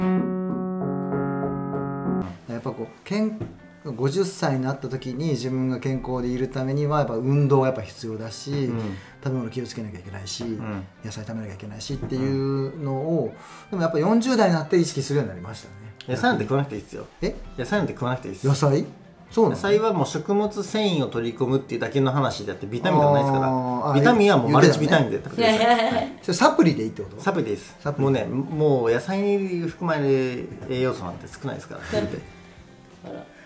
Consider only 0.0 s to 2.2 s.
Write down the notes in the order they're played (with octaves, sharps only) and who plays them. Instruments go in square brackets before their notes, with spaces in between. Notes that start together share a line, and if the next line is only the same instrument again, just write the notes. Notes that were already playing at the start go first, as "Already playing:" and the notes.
Already playing: [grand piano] F#3
F#3
F#3
C#3
C#3
C#3
C#3
F#3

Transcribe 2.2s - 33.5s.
ん。やっぱこう健 50歳になった時に自分が健康でいるためにはやっぱ運動がやっぱ必要だし、ん。食べ物気をつけなきゃいけないし、ん。野菜食べなきゃいけないしっていうのを でもやっぱ40代になって意識するようになりましたね。野菜なんて食わなくていいですよ。え？野菜なんて食わなくていいです野菜？そう野菜はもう食物繊維を取り込むっていうだけの話であってビタミンとかないですから。ビタミンはもうマルチビタミン言で食べてくださいそれサプリでいいってこと？サプリです。サプリ。もうねもう野菜に含まれる栄養素なんて少ないですからあら